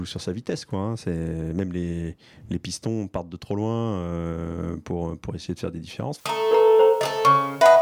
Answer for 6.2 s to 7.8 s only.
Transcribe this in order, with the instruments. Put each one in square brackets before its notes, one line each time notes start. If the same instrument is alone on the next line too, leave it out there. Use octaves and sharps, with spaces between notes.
[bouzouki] A3 A4 [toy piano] A#5 D#6
[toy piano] A#4 B4 A#5
C5 A#5
[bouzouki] A3 G#4 A4 [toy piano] D#5
[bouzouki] C#3 [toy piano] C#6
[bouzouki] B4 D#5 [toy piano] E5 F#5 A5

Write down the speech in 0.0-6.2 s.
sur sa vitesse, quoi. hein. C'est même les, les pistons partent de trop loin euh, pour pour essayer de faire des différences.